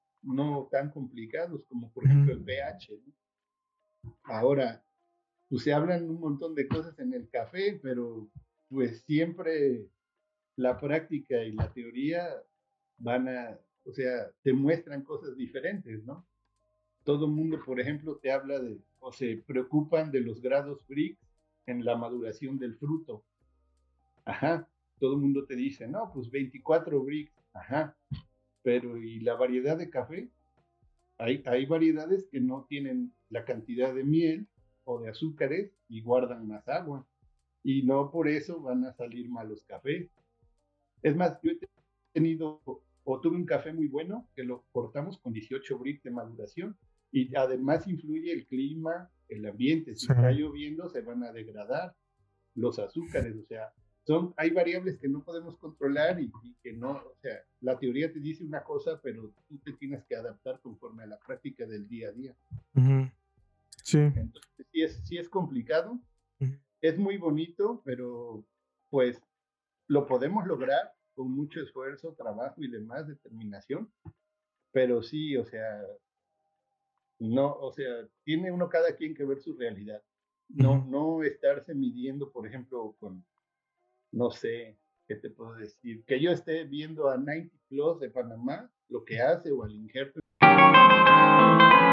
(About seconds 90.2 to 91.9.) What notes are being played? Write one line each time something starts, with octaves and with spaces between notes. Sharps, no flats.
D#3 F#3 A#3 C#4 G4
C#5
F3 G#3 C4 C5
C5
D#3 G#3 C#4 C5
E3 A3 C4
C5
F3 A3 C#4 B4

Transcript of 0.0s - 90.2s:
no tan complicados como por ejemplo el pH. Ahora, pues se hablan un montón de cosas en el café, pero pues siempre la práctica y la teoría van a, o sea, te muestran cosas diferentes, ¿no? Todo el mundo, por ejemplo, te habla de, o se preocupan de los grados Brix en la maduración del fruto. Ajá, todo el mundo te dice, no, pues 24 Brix, ajá, pero ¿y la variedad de café? Hay, hay variedades que no tienen la cantidad de miel o de azúcares y guardan más agua y no por eso van a salir malos cafés. Es más, yo he tenido o tuve un café muy bueno que lo cortamos con 18 bricks de maduración y además influye el clima, el ambiente. Si está lloviendo, se van a degradar los azúcares, o sea, son, hay variables que no podemos controlar y, que no, o sea, la teoría te dice una cosa, pero tú te tienes que adaptar conforme a la práctica del día a día. Sí. Entonces, sí es, sí es complicado, es muy bonito, pero pues lo podemos lograr con mucho esfuerzo, trabajo y demás, determinación. Pero sí, o sea, no, o sea, tiene uno cada quien que ver su realidad. No, no estarse midiendo, por ejemplo, con, no sé, ¿qué te puedo decir? Que yo esté viendo a 90 Plus de Panamá, lo que hace, o al injerto